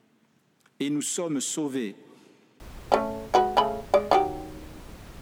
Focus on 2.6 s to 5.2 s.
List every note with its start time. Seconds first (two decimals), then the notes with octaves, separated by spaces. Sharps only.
2.92 A3 C#4
3.34 G#3 F#4 B4
3.57 C#3 A3 B5
3.94 G#3 D5
4.11 D#3 F#3 G4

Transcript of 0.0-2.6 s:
Et nous sommes sauvés.